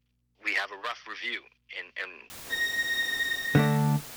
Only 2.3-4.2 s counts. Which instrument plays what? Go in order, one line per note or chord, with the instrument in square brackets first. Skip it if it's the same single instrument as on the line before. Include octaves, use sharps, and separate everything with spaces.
[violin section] A#6
[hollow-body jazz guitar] D3 A3 D4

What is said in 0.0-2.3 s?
we have a rough review, and and